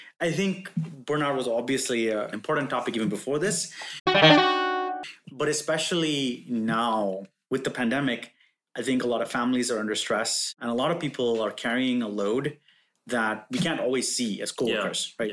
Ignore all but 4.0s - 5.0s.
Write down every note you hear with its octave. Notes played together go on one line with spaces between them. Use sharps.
F#4
G3
D#3
D4
F#4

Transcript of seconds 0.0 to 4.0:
I think burnout was obviously an important topic even before this,